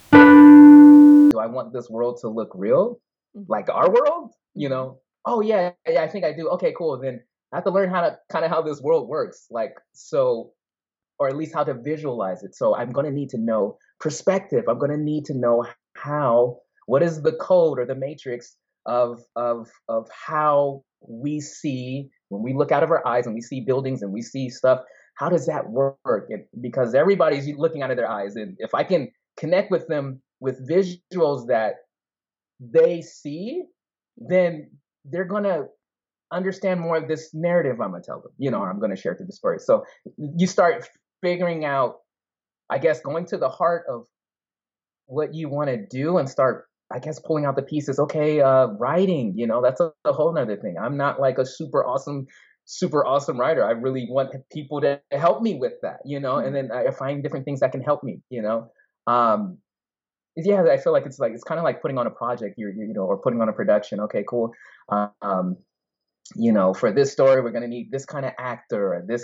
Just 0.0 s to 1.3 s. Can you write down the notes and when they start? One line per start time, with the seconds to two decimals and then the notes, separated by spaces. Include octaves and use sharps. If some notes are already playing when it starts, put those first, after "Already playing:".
0.13 D4 B4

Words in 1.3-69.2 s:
Do I want this world to look real, mm-hmm. like our world? You mm-hmm. know? Oh yeah, yeah, I think I do. Okay, cool. Then I have to learn how to kind of how this world works. Like so, or at least how to visualize it. So I'm going to need to know perspective. I'm going to need to know how, what is the code or the matrix of, of, of how we see when we look out of our eyes and we see buildings and we see stuff. How does that work? And because everybody's looking out of their eyes. And if I can connect with them with visuals that they see, then they're going to understand more of this narrative I'm gonna tell them, you know, I'm gonna share through the story. So you start figuring out, I guess, going to the heart of what you want to do and start, I guess, pulling out the pieces. Okay, uh, writing, you know, that's a, a whole nother thing. I'm not like a super awesome, super awesome writer. I really want people to help me with that, you know, and mm-hmm. then I find different things that can help me, you know. Um, yeah, I feel like it's like it's kind of like putting on a project, you you know, or putting on a production. Okay, cool. Um, you know, for this story, we're going to need this kind of actor or this